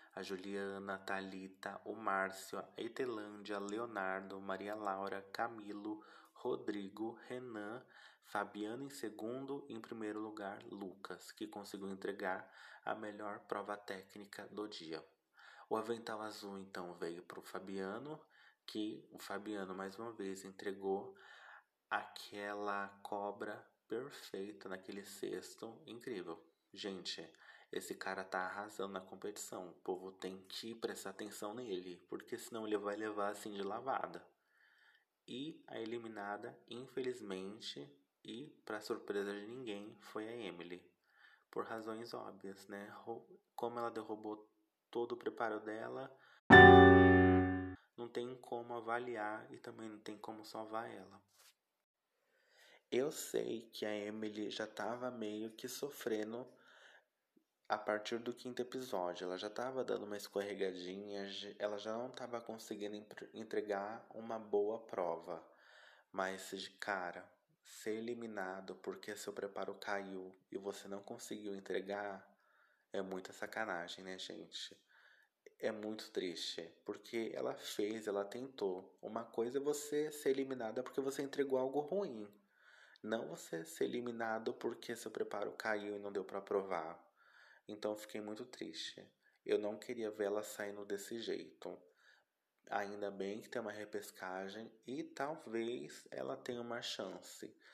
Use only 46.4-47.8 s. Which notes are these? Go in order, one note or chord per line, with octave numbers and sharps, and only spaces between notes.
F#2 G4 F#5 A6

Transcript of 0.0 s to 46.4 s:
a Juliana, a Thalita, o Márcio, a Etelândia, Leonardo, Maria Laura, Camilo, Rodrigo, Renan, Fabiano em segundo e em primeiro lugar Lucas, que conseguiu entregar a melhor prova técnica do dia. O avental azul então veio para o Fabiano que o Fabiano mais uma vez entregou aquela cobra perfeita naquele cesto incrível. Gente, esse cara tá arrasando na competição. O povo tem que prestar atenção nele, porque senão ele vai levar assim de lavada. E a eliminada, infelizmente, e para surpresa de ninguém, foi a Emily. Por razões óbvias, né? Como ela derrubou todo o preparo dela,